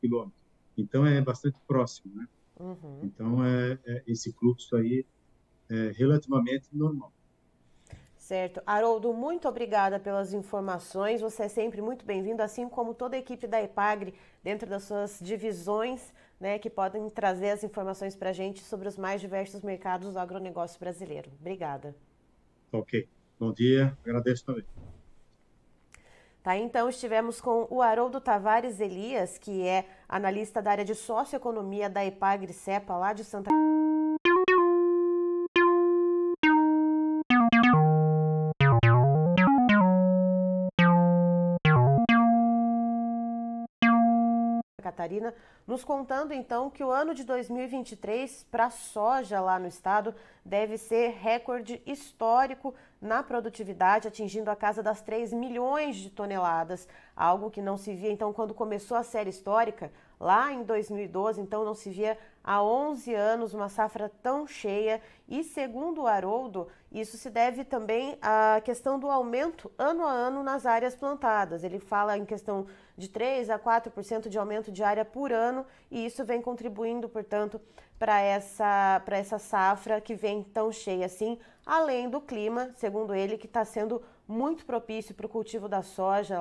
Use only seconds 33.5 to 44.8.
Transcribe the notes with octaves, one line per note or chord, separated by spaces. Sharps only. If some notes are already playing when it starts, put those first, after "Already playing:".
Already playing: D#4
F4
F#4
F#4
F4
F4
D#4
B3
A#3
A#3
B3
D#3
C#3
A#2
A#2
B2
C#3
D#3
F3
F#3
C#4
B3
G#3
F#3
F3
D#3
B2
C#3
A#3
A#3
A#3